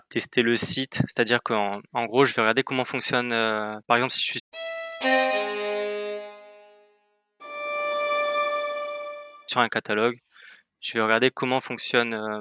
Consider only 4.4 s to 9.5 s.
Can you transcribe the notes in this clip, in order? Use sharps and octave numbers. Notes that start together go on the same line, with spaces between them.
E5
C4 D#5
G#3
D5 D6